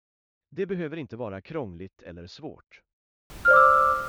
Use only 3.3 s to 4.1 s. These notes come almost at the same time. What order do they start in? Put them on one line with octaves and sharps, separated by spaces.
F6 C5 D5 D6 E6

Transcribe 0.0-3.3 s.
Det behöver inte vara krångligt eller svårt.